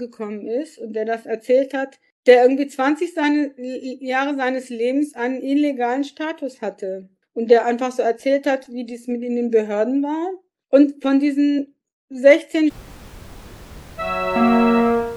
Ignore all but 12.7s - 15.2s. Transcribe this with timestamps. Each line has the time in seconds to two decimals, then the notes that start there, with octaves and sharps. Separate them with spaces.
13.99 F#3 E5 E6
14.36 A#3